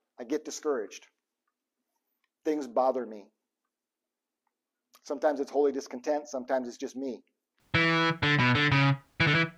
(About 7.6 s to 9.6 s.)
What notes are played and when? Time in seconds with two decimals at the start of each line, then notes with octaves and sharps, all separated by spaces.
7.75 E3
8.23 D3
8.39 B2
8.55 D3
8.72 C#3
9.20 E3
9.27 D3
9.35 E3